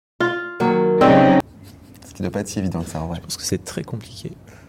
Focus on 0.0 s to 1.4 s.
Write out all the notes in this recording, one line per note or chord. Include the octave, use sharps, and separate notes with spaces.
F4
D#3 F#3 A#3
C#3 F#3 C4 D#4 G4 D5 D#5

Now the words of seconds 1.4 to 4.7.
Ce qui doit pas être si évident que ça en vrai. Je pense que c'est très compliqué.